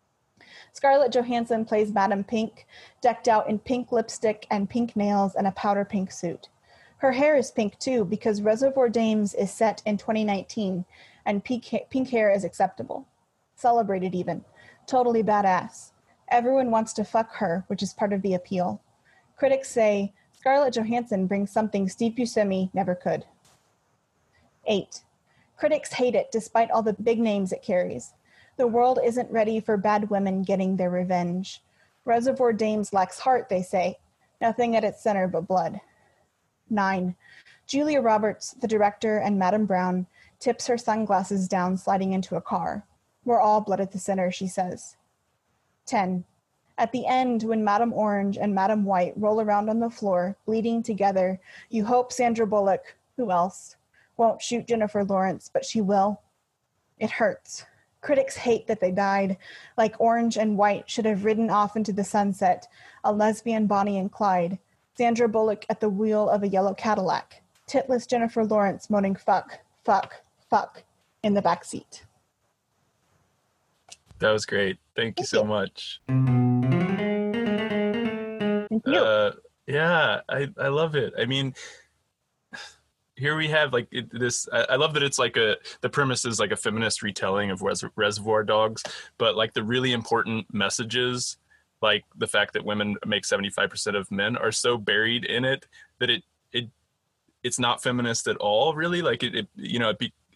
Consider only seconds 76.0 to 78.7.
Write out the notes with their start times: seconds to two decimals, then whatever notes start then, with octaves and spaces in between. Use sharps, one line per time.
76.09 C3
76.27 B2
76.63 C3
76.72 F3
76.80 F#3
76.89 G3
76.98 G#3
77.34 A#3
77.46 G#3
77.58 A3
77.70 G#3
77.94 A#3
78.05 A3
78.41 G#3